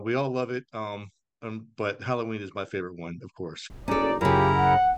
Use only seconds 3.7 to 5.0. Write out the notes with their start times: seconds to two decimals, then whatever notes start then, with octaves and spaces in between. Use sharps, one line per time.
3.88 F#1 B1 C#4 D#4 A4 D5
4.21 F#2 C#3 E4 F4 G4 A#4 A#5
4.55 F#5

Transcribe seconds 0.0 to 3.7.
we all love it. Um, um, but Halloween is my favorite one, of course,